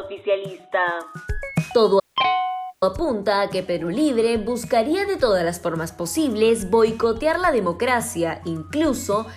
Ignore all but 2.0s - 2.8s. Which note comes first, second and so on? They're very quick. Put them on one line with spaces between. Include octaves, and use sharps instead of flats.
C6 G5 F#5